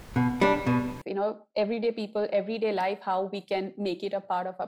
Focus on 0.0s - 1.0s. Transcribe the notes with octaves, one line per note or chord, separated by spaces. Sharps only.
B2
G3 D4
B2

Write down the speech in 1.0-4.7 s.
You know, everyday people, everyday life, how we can make it a part of our